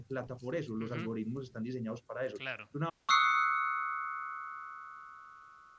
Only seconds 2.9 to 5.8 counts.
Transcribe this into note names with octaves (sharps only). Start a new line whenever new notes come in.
C#6 D#6 E6 F#6 C7 C#7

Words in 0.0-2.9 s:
plata por eso. Los Ujú. algoritmos están diseñados para eso. Claro. Es una